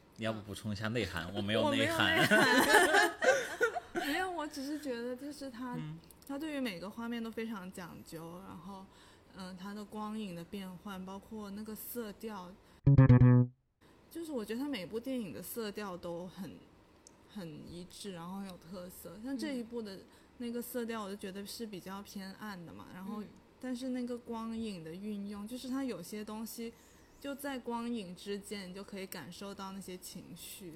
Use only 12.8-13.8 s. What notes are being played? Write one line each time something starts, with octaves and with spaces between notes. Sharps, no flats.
C#3
C3
B2
B2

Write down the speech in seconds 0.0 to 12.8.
你要不补充一下内涵？我没 我没内有内涵。没有，我只是觉得就是他，他对于每个画面都非常讲究，然后，嗯、他的光影的变换，包括那个色调，